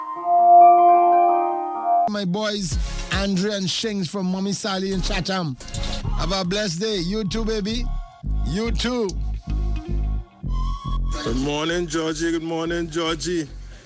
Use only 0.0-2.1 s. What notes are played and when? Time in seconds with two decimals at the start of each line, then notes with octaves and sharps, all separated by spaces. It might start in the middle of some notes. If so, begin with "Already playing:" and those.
Already playing: D#4 A#5 C6
0.16 F3
0.38 A#3
0.61 F4 D6
0.78 C6
0.83 F4
0.88 G5
0.94 A5
1.06 D4
1.12 G5
1.28 D#4 D#5
1.52 D#4
1.75 A#3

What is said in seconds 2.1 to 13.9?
my boys, Andre and Shings from Mommy Sally in Chatham. Have a blessed day. You too, baby. You too. Good morning, Georgie. Good morning, Georgie.